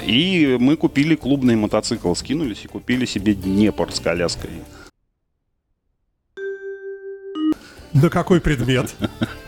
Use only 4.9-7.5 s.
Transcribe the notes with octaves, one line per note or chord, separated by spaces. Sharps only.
G4
D#4